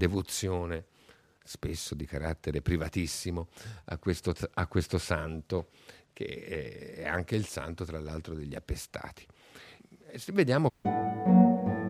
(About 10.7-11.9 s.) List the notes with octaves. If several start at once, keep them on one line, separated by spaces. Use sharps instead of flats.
A2 F#5
F#3 A#3
A2